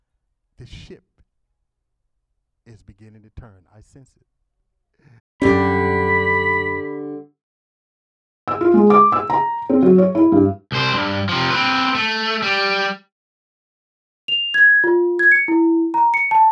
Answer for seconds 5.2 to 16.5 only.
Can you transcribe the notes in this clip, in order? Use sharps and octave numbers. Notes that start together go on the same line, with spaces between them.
F#2 D3 G3 C#4 B5
E6
F4
G#3
D6
E6
A#5
C4
F#3
C#5
E4
G2
C2 C5
G2
C3 F3
C4 B4
A3
G3
F7
G#6
F4
G#6
C#7
E4
A#5
C#7
A5